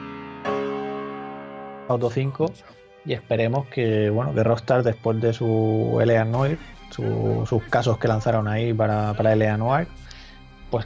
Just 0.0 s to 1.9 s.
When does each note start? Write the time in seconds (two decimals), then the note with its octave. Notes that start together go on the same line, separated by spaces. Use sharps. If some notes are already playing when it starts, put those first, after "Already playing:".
Already playing: E2 C#3 G#3
0.45 C#2 C#3 G#3 C#5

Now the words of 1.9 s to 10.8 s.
Auto 5 y esperemos que bueno que Rockstar después de su LA Noir, sus casos que lanzaron ahí para, para LA Noir, pues